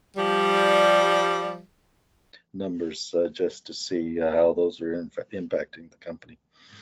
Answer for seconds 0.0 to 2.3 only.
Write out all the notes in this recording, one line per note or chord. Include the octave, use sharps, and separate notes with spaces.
F3 G3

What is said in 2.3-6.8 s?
numbers just to see how those are in impacting the company.